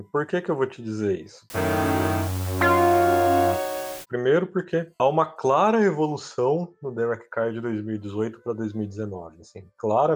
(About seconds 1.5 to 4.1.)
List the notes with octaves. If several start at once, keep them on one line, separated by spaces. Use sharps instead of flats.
F#2 A2 D#3
D#4 F4 F#4 C#5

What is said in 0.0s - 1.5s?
Por que que eu vou te dizer isso?